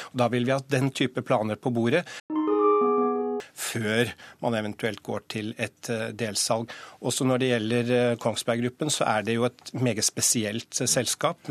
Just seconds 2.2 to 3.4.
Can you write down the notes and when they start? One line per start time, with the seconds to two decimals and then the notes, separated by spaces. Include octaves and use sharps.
2.30 D#4
2.36 C6
2.47 G#4 D#6
2.59 D6
2.64 G#4
2.81 B3
2.98 B3
3.15 G#4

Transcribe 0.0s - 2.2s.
Og da vil vi ha den type planer på bordet